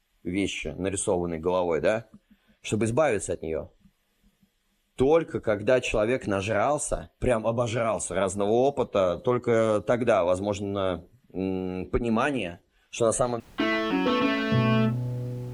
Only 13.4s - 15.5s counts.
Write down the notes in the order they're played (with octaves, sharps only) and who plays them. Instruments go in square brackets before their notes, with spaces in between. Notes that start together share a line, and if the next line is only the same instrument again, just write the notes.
[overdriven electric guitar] A3 [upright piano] E4
[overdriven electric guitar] F#3 [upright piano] C#4
[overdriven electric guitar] A3 [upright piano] B3
[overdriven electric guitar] A3 [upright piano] C#4
[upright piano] B2